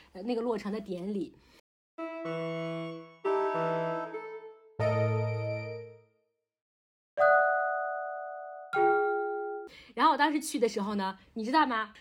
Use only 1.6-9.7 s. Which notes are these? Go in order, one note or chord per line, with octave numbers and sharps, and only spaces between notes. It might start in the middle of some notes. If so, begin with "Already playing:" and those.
E4
E3 C#6
D#4 E4 G4 A4
E3
A4
A2 A4 A#4 D#5 D7
D5 E5 F#5 D#6 F#6
F4 G#4 G5 F6